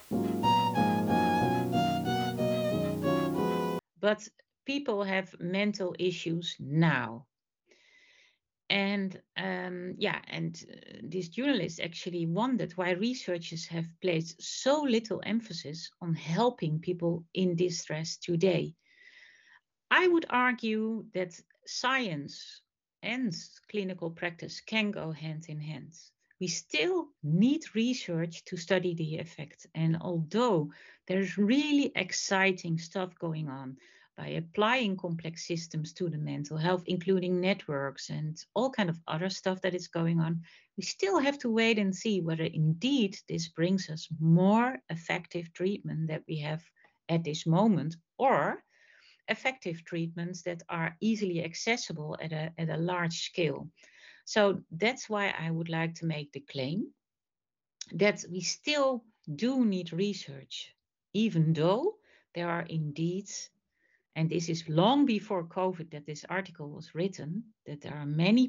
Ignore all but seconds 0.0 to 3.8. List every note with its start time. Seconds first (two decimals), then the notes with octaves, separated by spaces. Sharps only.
0.11 G#2 F#3 A#3 C#4 F4
0.43 A#2 F#3 B3 F#4 A#5
0.76 G#2 F3 A#3 F4 G#5
1.08 F#2 F3 A#3 D#4 F#4 G#5
1.41 B2 F#3 C#4 F4
1.73 F#2 D#3 A#3 F5
2.06 B2 F#3 A#3 F#5
2.39 B2 F#3 A#3 D#5
2.71 F#2 D#3 G#3
3.03 D#3 F#3 C#4 F4 C#5
3.36 F3 G#3 B3 F#4 B4